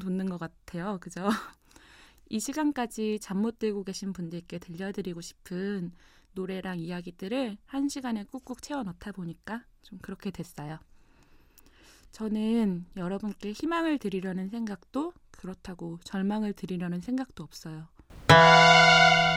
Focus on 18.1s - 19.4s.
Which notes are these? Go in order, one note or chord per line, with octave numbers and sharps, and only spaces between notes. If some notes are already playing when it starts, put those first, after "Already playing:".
E3 F5 F#5